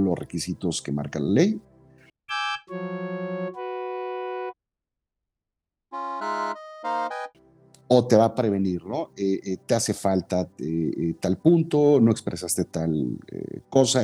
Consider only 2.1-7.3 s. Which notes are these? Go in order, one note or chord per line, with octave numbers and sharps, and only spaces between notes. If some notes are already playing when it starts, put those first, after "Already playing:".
G#5 D6 E6 G6
F3 F#3 C#5
F#4 B4
C#4 F4
G#3 D#4 F4 E5 F6 F#6
D#5
A#3 D#4 C5 D#5 F5
B4 D#5 G5 G#5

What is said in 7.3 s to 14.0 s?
o te va a prevenir, ¿no? Eh, eh, te hace falta tal punto, no expresaste tal cosa,